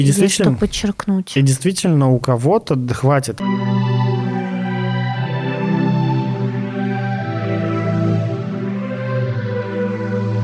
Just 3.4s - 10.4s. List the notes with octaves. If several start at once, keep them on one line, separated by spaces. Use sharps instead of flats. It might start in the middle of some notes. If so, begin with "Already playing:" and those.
Already playing: B2 G3 B5
A5
B2 F#3 G5
B5
C3 E3 G3 A5
B2 G3
G5
A2 E3 G3 E5
E5
B2 G3
C5
A2 G3 B4
B4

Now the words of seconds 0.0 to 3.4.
есть что подчеркнуть. И действительно, у кого-то хватит